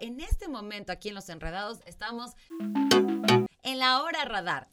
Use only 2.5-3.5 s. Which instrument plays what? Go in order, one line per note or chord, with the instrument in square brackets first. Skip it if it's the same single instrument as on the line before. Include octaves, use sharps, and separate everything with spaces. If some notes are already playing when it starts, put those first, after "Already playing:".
Already playing: [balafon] E4
G#3
C#4
[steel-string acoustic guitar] B2 [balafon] G#3
[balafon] E4
[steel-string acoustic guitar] B2 [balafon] G#3